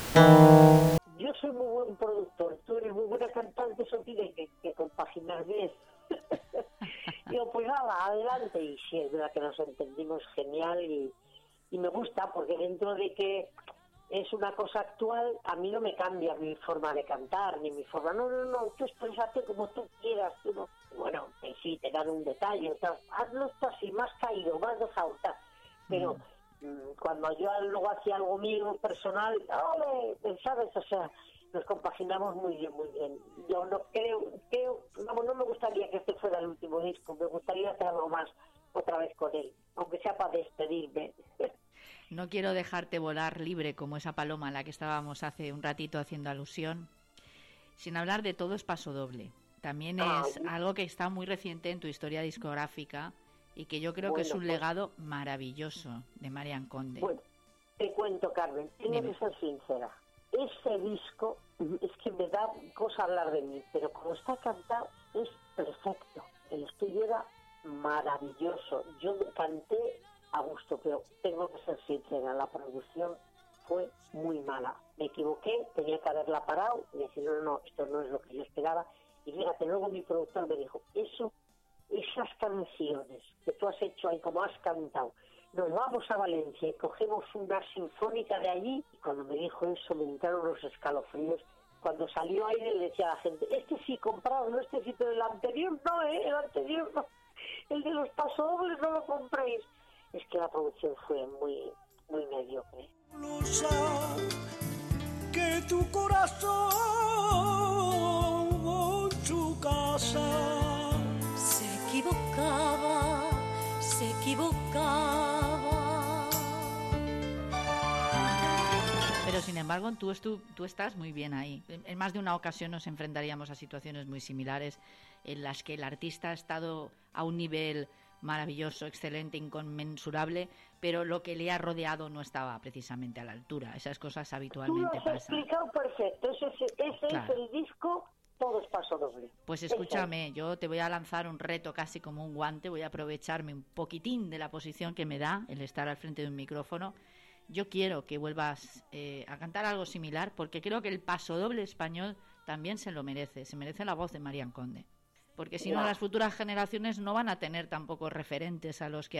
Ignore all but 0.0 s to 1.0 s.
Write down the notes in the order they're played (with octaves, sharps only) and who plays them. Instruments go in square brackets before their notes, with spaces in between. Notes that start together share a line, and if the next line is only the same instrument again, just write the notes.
[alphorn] D#3 [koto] E3